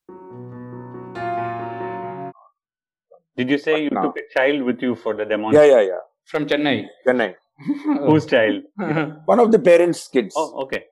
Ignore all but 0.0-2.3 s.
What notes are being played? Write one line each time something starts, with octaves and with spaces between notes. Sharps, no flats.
F#3
B2
B2
F#3
F#3
A#2 F4
A#2
F#3
F#3
C#3